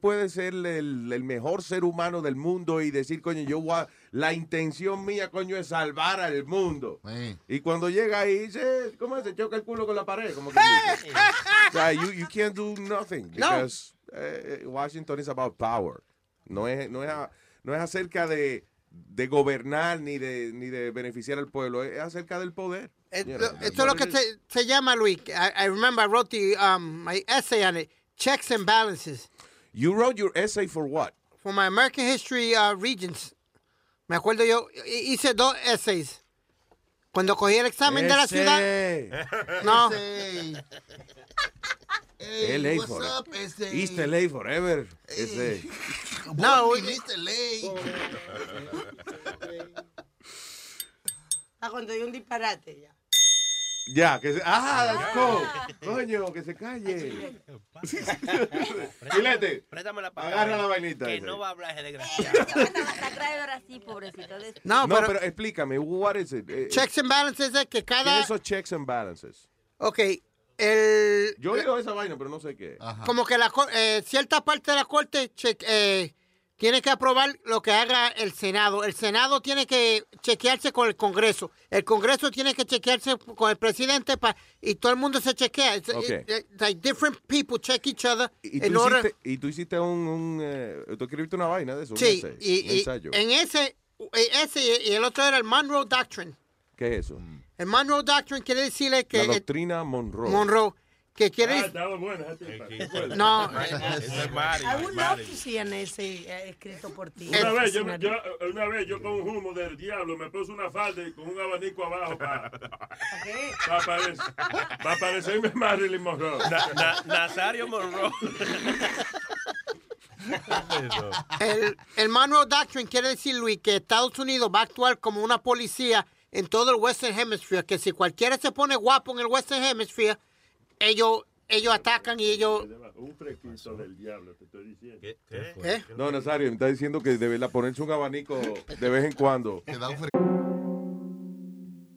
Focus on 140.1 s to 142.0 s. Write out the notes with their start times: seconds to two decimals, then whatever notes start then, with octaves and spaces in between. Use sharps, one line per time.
140.14 F3 F#3 C4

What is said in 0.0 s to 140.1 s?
puede ser el, el mejor ser humano del mundo y decir, coño, yo voy a- la intención mía, coño, es salvar al mundo. Y cuando llega ahí, dice, ¿cómo es? Se choca el culo con la pared. Como que dice. O sea, you, you can't do nothing. No. Because eh, Washington is about power. No es, no es, a- no es acerca de, de gobernar ni de, ni de beneficiar al pueblo. Es acerca del poder. You know, that's Esto es lo que se, se llama, Luis. I, I remember I wrote the, um, my essay on it. Checks and balances. You wrote your essay for what? For my American History uh, Regions. Me acuerdo yo, hi- hice dos essays. Cuando cogí el examen de la ciudad. No. LA what's forever. up, ese? East LA forever. Ese. No, viniste ley. Ah, cuando hay un disparate ya. Ya, que se. ¡Ah, co- Coño, que se calle. Filete. Préstame la Agarra la vainita. Que esa. no va a hablar ese desgraciado. Está traidor así, pobrecito. de- No, No, pero, pero, explícame, what is it? Eh, checks and balances es que ¿Qué es cada. esos checks and balances? Ok, el. Yo he oído esa vaina, pero no sé qué. Como que la, eh, cierta parte de la corte che- eh, tiene que aprobar lo que haga el Senado. El Senado tiene que chequearse con el Congreso. El Congreso tiene que chequearse con el presidente pa- y todo el mundo se chequea. It's- Ok. it- it- like different people check each other. Y in tú, order- hiciste, y tú hiciste un, un, eh, tú escribiste una vaina de eso, un sí, y, un y ensayo. en ese, eh, ese y el otro era el Monroe Doctrine. ¿Qué es eso? El Monroe Doctrine quiere decirle que La doctrina Monroe. Monroe. que quiere... Ah, estaba buena. No. I would love to see an essay eh, escrito por ti. Una vez, yo, yo- una vez yo con un humo del diablo me puse una falda y con un abanico abajo para pa parecerme Marilyn Monroe. Na- na- Nazario Monroe. El, el Monroe Doctrine quiere decir, Luis, que Estados Unidos va a actuar como una policía en todo el Western Hemisphere, que si cualquiera se pone guapo en el Western Hemisphere, ellos, ellos atacan y ellos... Un fresquito del diablo, te estoy diciendo. ¿Qué? No, Nazario, me está diciendo que debe ponerse un abanico de vez en cuando, un